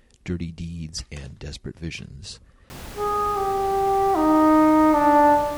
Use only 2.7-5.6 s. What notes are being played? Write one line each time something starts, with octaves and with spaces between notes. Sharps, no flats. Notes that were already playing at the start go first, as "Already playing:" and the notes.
G#4
G4
D#4
D4